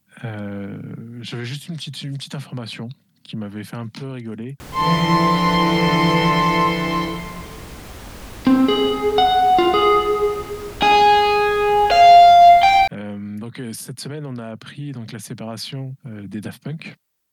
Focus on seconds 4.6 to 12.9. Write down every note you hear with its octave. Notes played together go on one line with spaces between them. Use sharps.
D3 E3 F3 A4 C6
C4
G#4
F#5
F4
G#4
G#4
F5
G5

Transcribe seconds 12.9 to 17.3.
Euh, donc cette semaine, on a appris donc la séparation des Daft Punk.